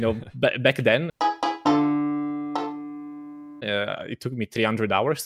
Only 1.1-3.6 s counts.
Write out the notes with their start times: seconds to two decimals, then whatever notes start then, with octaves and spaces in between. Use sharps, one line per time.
1.21 E4 G#4
1.43 E4 G#4
1.65 D3 F4 A4
2.55 F4 A4